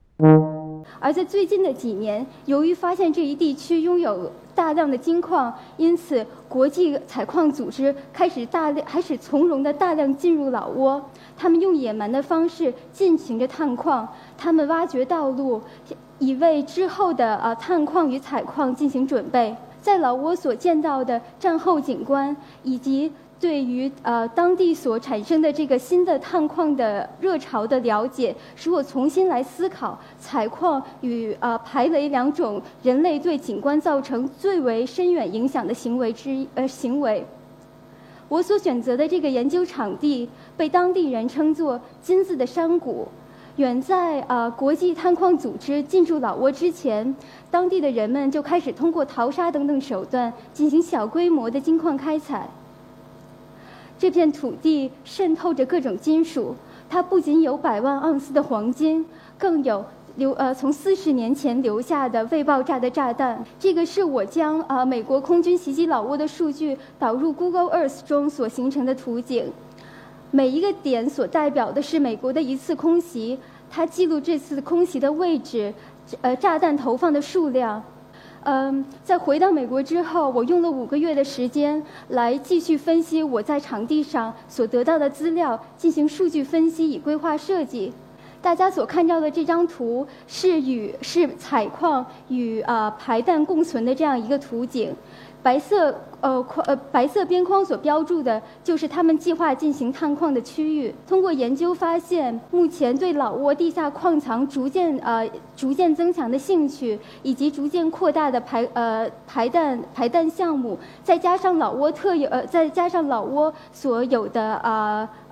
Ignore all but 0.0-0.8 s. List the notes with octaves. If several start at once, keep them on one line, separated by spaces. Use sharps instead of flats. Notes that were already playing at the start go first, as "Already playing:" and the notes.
D#3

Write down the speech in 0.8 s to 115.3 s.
而在最近的几年，由于发现这一地区拥有大量的金矿，因此国际采矿组织开始大量、开始从容的大量进入老挝。他们用野蛮的方式进行着探矿，他们挖掘道路，以为之后的呃探矿与采矿进行准备。在老挝所见到的战后景观以及对于呃当地所产生的这个新的探矿的热潮的了解，使我重新来思考采矿与呃排雷两种人类对景观造成最为深远影响的行为之呃行为。我所选择的这个研究场地被当地人称作“金子的山谷”。远在呃国际探矿组织进驻老挝之前，当地的人们就开始通过淘沙等等手段进行小规模的金矿开采。这片土地渗透着各种金属，它不仅有百万盎司的黄金，更有留呃从四十年前留下的未爆炸的炸弹。这个是我将呃美国空军袭击老挝的数据导入 Google Earth 中所形成的图景。每一个点所代表的是美国的一次空袭，它记录这次空袭的位置，呃，炸弹投放的数量。嗯，在回到美国之后，我用了五个月的时间来继续分析我在场地上所得到的资料，进行数据分析以规划设计。大家所看到的这张图是与是采矿与啊排弹共存的这样一个图景。白色呃框呃白色边框所标注的就是他们计划进行探矿的区域。通过研究发现，目前对老挝地下矿藏逐渐呃逐渐增强的兴趣，以及逐渐扩大的排呃排弹排弹项目，再加上老挝特有呃再加上老挝所有的啊